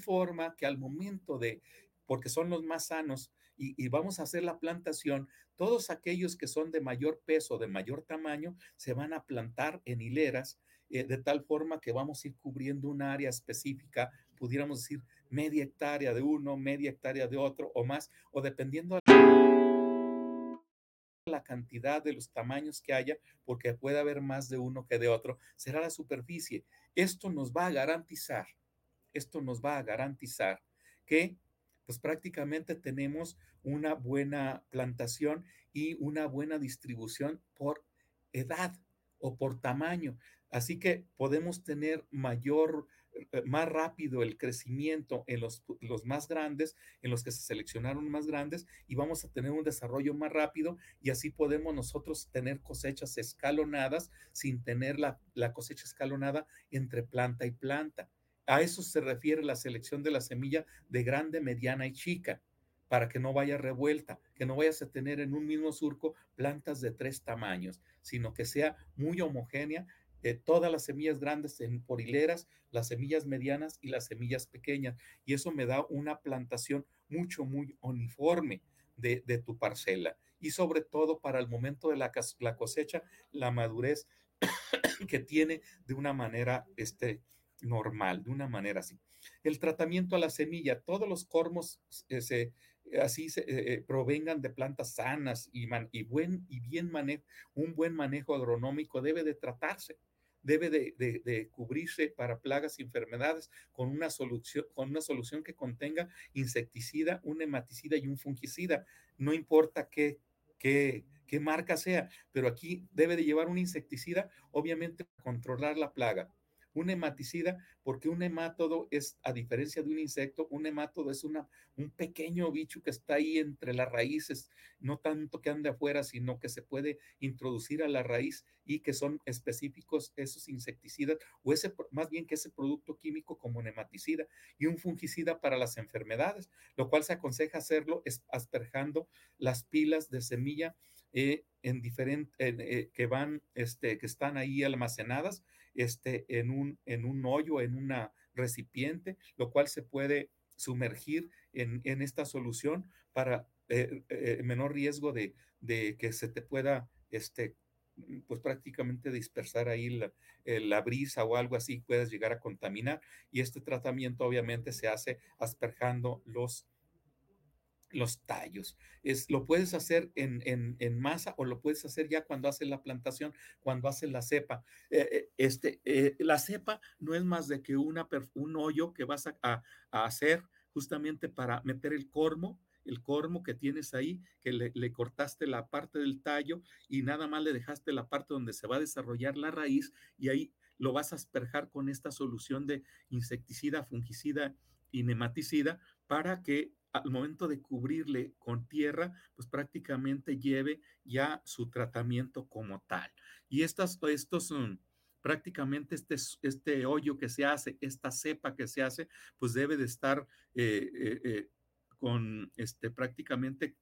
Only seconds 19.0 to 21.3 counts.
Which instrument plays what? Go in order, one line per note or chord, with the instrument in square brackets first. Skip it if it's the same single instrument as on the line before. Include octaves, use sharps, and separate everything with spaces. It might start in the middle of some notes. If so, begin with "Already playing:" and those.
[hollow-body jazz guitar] B3 C#4 E4 G4 G#4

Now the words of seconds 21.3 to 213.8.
la cantidad de los tamaños que haya, porque puede haber más de uno que de otro, será la superficie. Esto nos va a garantizar, esto nos va a garantizar que pues prácticamente tenemos una buena plantación y una buena distribución por edad o por tamaño. Así que podemos tener mayor, eh, más rápido el crecimiento en los, los, más grandes, en los que se seleccionaron más grandes, y vamos a tener un desarrollo más rápido y así podemos nosotros tener cosechas escalonadas sin tener la, la cosecha escalonada entre planta y planta. A eso se refiere la selección de la semilla de grande, mediana y chica para que no vaya revuelta, que no vayas a tener en un mismo surco plantas de tres tamaños, sino que sea muy homogénea, eh, todas las semillas grandes en, por hileras, las semillas medianas y las semillas pequeñas. Y eso me da una plantación mucho, muy uniforme de, tu parcela. Y sobre todo para el momento de la, la cosecha, la madurez que tiene de una manera este, normal, de una manera así. El tratamiento a la semilla, todos los cormos eh, se, así se, eh, eh, provengan de plantas sanas y, y, buen, y bien manejo, un buen manejo agronómico debe de tratarse, debe de, de, cubrirse para plagas y enfermedades con una, solución, con una solución que contenga insecticida, un hematicida y un fungicida. No importa qué, qué, qué marca sea, pero aquí debe de llevar un insecticida, obviamente, para controlar la plaga un hematicida, porque un hemátodo es, a diferencia de un insecto, un hemátodo es una, un pequeño bicho que está ahí entre las raíces, no tanto que ande afuera, sino que se puede introducir a la raíz y que son específicos esos insecticidas, o ese, más bien que ese producto químico como un hematicida y un fungicida para las enfermedades, lo cual se aconseja hacerlo asperjando las pilas de semilla eh, en diferente, eh, que van, este, que están ahí almacenadas, este, en un, en un hoyo, en una recipiente, lo cual se puede sumergir en, en esta solución para eh, menor riesgo de, de, que se te pueda, este, pues prácticamente dispersar ahí la, la, brisa o algo así, puedes llegar a contaminar. Y este tratamiento obviamente se hace asperjando los los tallos. Es, lo puedes hacer en, en, masa o lo puedes hacer ya cuando haces la plantación, cuando haces la cepa. Eh, eh, este, eh, la cepa no es más de que una, un hoyo que vas a, a, hacer justamente para meter el cormo, el cormo que tienes ahí, que le, le, cortaste la parte del tallo y nada más le dejaste la parte donde se va a desarrollar la raíz y ahí lo vas a asperjar con esta solución de insecticida, fungicida y nematicida para que al momento de cubrirle con tierra, pues prácticamente lleve ya su tratamiento como tal. Y estas, estos son prácticamente este, este hoyo que se hace, esta cepa que se hace, pues debe de estar eh, eh, eh, con este prácticamente